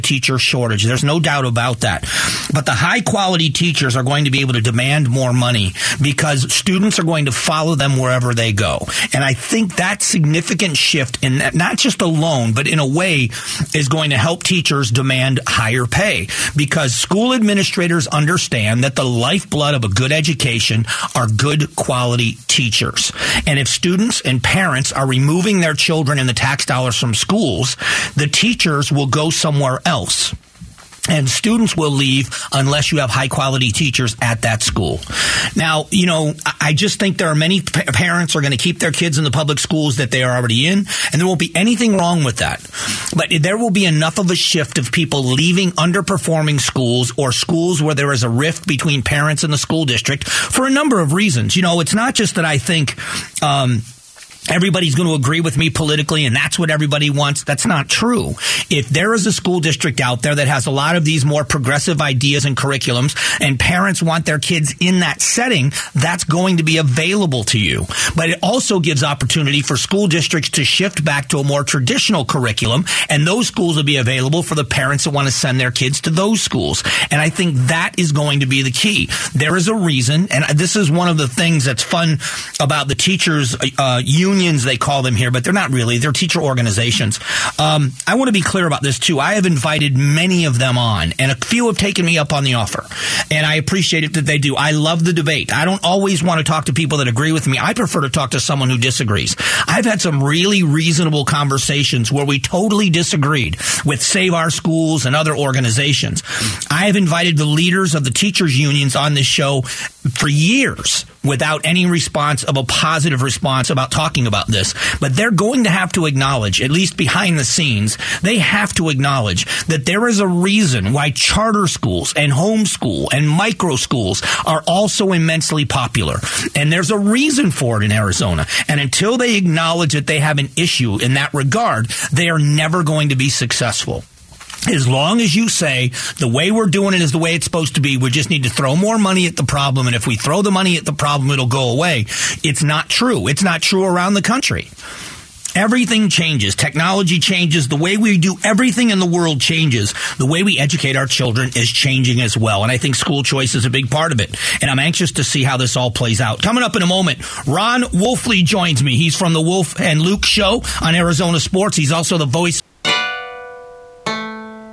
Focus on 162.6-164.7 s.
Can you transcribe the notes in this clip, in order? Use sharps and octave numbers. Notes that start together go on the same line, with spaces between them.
B4 D5 F5 F#5
A3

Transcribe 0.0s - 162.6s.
teacher shortage. There's no doubt about that. But the high quality teachers are going to be able to demand more money because students are going to follow them wherever they go. And I think that significant shift in that, not just a loan, but in a way is going to help teachers demand higher pay because school administrators understand that the lifeblood of a good education are good quality teachers. And if students and and parents are removing their children and the tax dollars from schools, the teachers will go somewhere else and students will leave unless you have high quality teachers at that school. Now, you know, I just think there are many parents are going to keep their kids in the public schools that they are already in, and there won't be anything wrong with that. But there will be enough of a shift of people leaving underperforming schools or schools where there is a rift between parents and the school district for a number of reasons. You know, it's not just that I think, um, everybody's going to agree with me politically and that's what everybody wants. That's not true. If there is a school district out there that has a lot of these more progressive ideas and curriculums and parents want their kids in that setting, that's going to be available to you. But it also gives opportunity for school districts to shift back to a more traditional curriculum and those schools will be available for the parents that want to send their kids to those schools. And I think that is going to be the key. There is a reason, and this is one of the things that's fun about the teachers uh, union unions they call them here, but they're not really. They're teacher organizations. Um, I want to be clear about this too. I have invited many of them on, and a few have taken me up on the offer, and I appreciate it that they do. I love the debate. I don't always want to talk to people that agree with me. I prefer to talk to someone who disagrees. I've had some really reasonable conversations where we totally disagreed with Save Our Schools and other organizations. I have invited the leaders of the teachers unions on this show for years without any response of a positive response about talking about this. But they're going to have to acknowledge, at least behind the scenes, they have to acknowledge that there is a reason why charter schools and homeschool and micro schools are also immensely popular. And there's a reason for it in Arizona. And until they acknowledge that they have an issue in that regard, they are never going to be successful as long as you say the way we're doing it is the way it's supposed to be, we just need to throw more money at the problem. And if we throw the money at the problem, it'll go away. It's not true. It's not true around the country. Everything changes. Technology changes. The way we do everything in the world changes. The way we educate our children is changing as well. And I think school choice is a big part of it. And I'm anxious to see how this all plays out. Coming up in a moment, Ron Wolfley joins me. He's from the Wolf and Luke show on Arizona Sports. He's also the voice